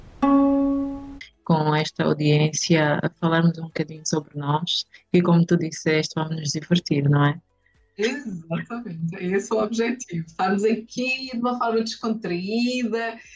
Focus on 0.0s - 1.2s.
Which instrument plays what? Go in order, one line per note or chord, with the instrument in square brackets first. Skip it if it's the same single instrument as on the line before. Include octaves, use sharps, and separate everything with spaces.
[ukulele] C#4